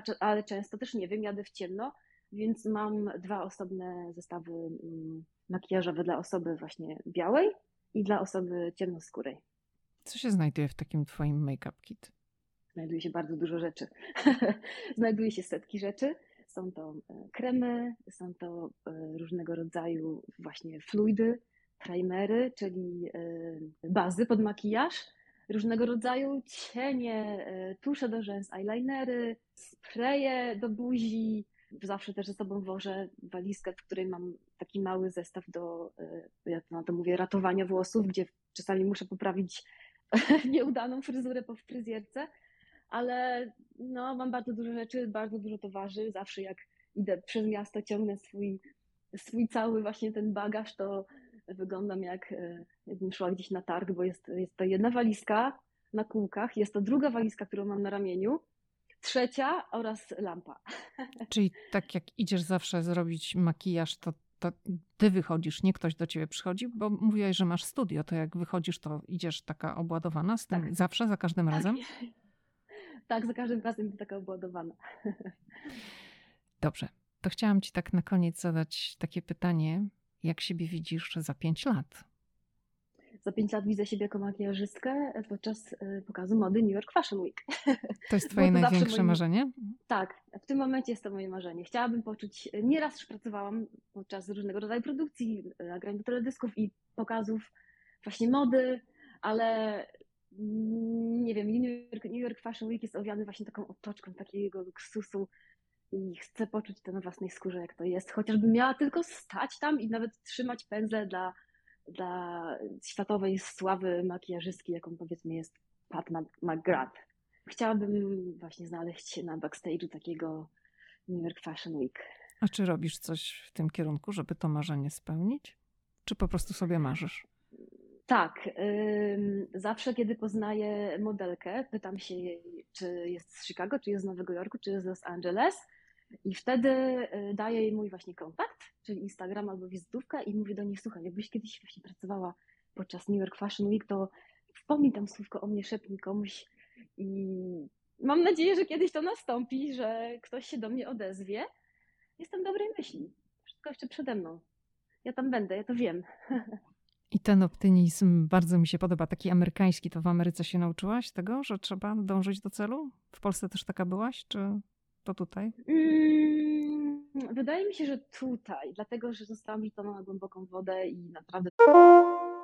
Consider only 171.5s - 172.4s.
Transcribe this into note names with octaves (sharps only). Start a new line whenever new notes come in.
A#4
D4
F4